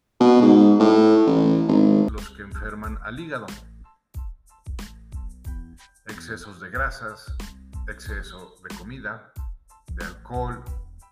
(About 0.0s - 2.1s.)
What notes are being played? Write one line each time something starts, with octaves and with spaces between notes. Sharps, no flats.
B2
G#2
A2
A1
G#1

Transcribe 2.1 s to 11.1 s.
los que enferman al hígado. Excesos de grasas, exceso de comida, de alcohol,